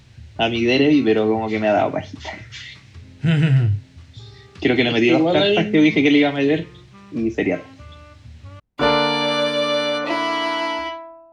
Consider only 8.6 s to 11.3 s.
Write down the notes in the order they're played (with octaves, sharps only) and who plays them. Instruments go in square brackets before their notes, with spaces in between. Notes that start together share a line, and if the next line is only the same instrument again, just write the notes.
[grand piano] D3 A#3 D4 [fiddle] D5
[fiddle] E4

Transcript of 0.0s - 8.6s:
a mi Derevi, pero como que me ha dado pajita. Creo que le metí dos cartas hay- que dije que le iba a meter y sería.